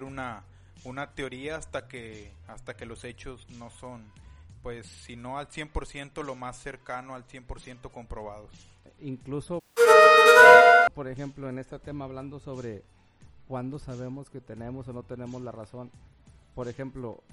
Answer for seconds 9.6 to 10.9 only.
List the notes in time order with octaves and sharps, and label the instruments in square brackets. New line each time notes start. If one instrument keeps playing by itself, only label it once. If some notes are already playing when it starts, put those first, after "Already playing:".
[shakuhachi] A#4
[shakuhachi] A4 [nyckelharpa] D#5
[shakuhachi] A#4
A4
A#4
B4
[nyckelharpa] F5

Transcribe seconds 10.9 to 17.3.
por ejemplo, en este tema hablando sobre cuándo sabemos que tenemos o no tenemos la razón. Por ejemplo,